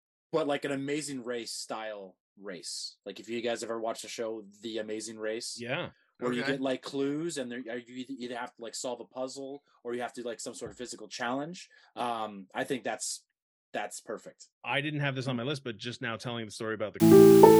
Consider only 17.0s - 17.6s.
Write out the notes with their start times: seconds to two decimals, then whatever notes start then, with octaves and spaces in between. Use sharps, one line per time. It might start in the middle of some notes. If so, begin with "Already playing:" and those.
Already playing: A2 E3
17.11 G4
17.43 A4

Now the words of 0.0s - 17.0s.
but like an Amazing Race style race. Like if you guys ever watched the show The Amazing Race, Yeah. where you get like clues and there you either, either have to like solve a puzzle or you have to like some sort of physical challenge. Um, I think that's that's perfect. I didn't have this on my list, but just now telling the story about the